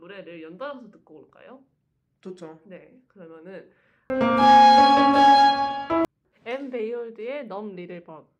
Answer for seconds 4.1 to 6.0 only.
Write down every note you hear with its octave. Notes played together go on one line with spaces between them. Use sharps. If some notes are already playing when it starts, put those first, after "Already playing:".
Already playing: C4
A#3
C4 G#5
C#4
C#4
C#4 G#5
E4